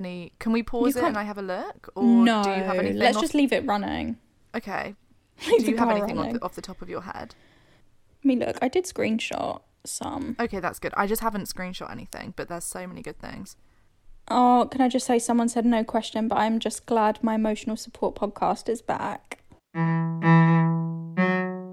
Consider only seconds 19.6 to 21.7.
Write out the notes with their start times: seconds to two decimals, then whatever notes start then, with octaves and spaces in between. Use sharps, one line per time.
19.75 E3
20.22 E3
21.17 F#3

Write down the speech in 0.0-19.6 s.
any. Can we pause it and I have a look, or no, do you have anything? let's off- just leave it running. Okay. Leave do you have anything off the, off the top of your head? I mean, look, I did screenshot some. Okay, that's good. I just haven't screenshot anything, but there's so many good things. Oh, can I just say someone said no question, but I'm just glad my emotional support podcast is back.